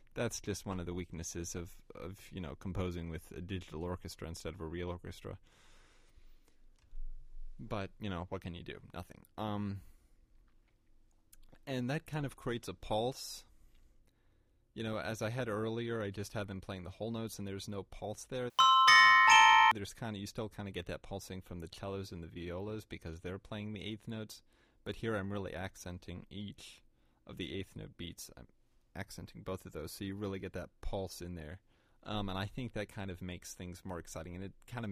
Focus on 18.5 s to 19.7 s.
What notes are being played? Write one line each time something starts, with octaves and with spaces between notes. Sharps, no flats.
C6 E6
C6 D#6 A6 A#6 C#7
A5 A#5 A6 D7 E7 G7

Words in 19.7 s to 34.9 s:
There's kind of you still kind of get that pulsing from the cellos and the violas because they're playing the eighth notes. But here I'm really accenting each of the eighth note beats. I'm accenting both of those, so you really get that pulse in there. Um, and I think that kind of makes things more exciting, and it kind of